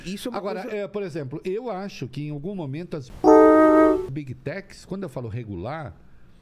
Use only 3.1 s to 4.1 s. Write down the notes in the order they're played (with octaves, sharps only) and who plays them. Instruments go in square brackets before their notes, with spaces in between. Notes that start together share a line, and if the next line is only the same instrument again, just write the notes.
[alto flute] D#4 [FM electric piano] F#4 G4 A4